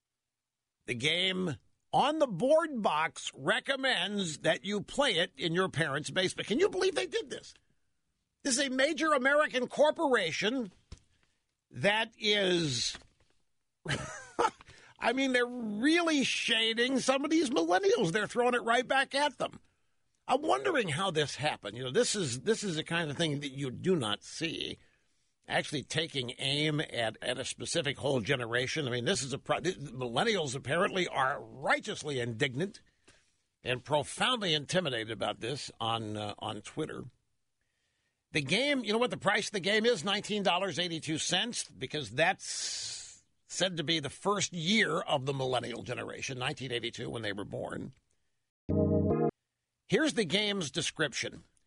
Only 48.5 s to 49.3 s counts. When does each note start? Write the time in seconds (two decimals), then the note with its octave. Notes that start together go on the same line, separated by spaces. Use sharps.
48.69 F#2 D#3 G#3
49.10 D#3 A#3 F4 G#4